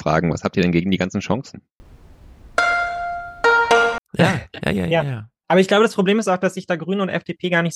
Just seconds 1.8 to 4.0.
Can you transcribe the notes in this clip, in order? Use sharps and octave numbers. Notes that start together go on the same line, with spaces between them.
F5
A#4
A#3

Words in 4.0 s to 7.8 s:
Ja, ja, ja, ja. Ja. Aber ich glaube, das Problem ist auch, dass sich da Grüne und FDP gar nicht